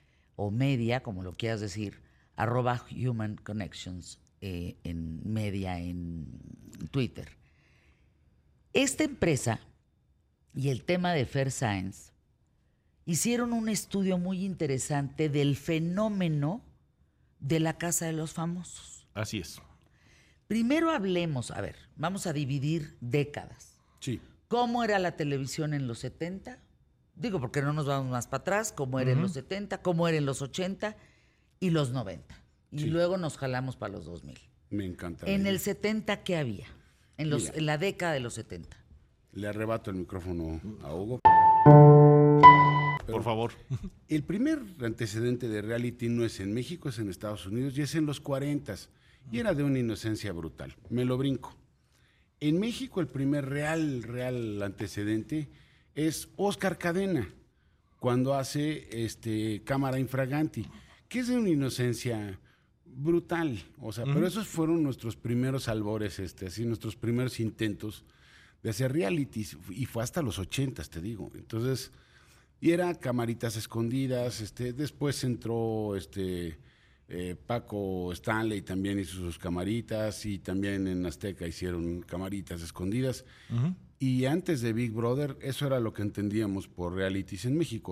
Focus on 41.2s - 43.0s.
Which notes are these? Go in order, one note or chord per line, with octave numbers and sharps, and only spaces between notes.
A5
D3
B5